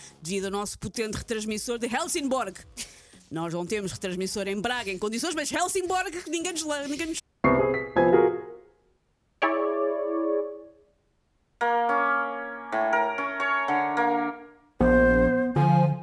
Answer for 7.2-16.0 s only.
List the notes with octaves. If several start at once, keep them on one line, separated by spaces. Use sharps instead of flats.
C2 B3 C4 C#6 C7
C4 G#4 B4
B6
C2 F3 B3 C4 G#5 G#6
F4 F#4 G#4 A#4
E4 G#4 C#5 D5
A#3
C#4
A2
A#4
C#4
C#5
D3
A#3
A#1 B3 C5
D3 F3 G#5